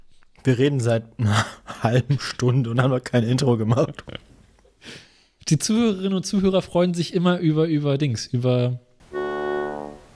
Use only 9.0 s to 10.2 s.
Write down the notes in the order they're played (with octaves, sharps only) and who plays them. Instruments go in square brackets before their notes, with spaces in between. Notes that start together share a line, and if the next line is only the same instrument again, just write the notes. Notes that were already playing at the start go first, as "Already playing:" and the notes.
[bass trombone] D2 [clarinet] F#4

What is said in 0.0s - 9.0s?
Wir reden seit einer halben Stunde und haben noch kein Intro gemacht. Die Zuhörerinnen und Zuhörer freuen sich immer über, über Dings, über